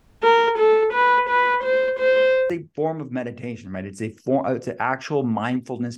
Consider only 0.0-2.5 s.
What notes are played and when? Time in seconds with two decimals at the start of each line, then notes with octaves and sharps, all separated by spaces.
0.23 A#4
0.58 A4
0.93 B4
1.29 B4
1.64 C5
1.99 C5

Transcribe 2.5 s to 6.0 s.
a form of meditation, right? It's a form, it's an actual mindfulness